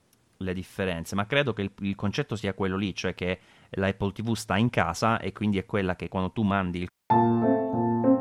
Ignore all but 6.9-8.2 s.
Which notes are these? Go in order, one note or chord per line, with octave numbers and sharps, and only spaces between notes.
A#2 A5
A3 C4
A#2
C4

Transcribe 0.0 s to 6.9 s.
le differenze, ma credo che il, il concetto sia quello lì, cioè che la Apple TV sta in casa e quindi è quella che quando tu mandi il